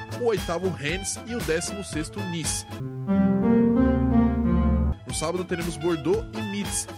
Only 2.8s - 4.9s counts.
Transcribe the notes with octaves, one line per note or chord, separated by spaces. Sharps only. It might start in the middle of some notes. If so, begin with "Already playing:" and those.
Already playing: C3
F2 C3 G3
A#3
D2 C3 C4
A#3
D2 C3 F3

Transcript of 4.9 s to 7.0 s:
No sábado teremos Bordeaux e Metz.